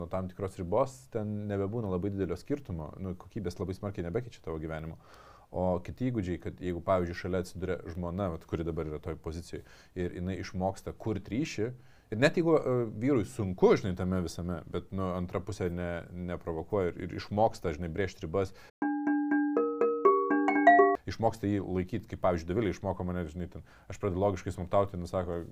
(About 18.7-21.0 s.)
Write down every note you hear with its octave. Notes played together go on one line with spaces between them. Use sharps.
D4
D4
D4
A#4
A#4
G4
D4
G5
D4
F5
G4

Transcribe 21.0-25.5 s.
išmoksta jį laikyti, kaip, pavyzdžiui, Davilė išmoko mane, žinai, ten, aš pradedu logiškai smurtauti, nusako,